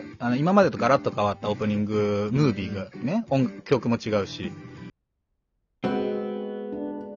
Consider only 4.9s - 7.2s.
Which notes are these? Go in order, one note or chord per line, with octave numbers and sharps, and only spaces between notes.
G#3 B3 C4 F#4
D4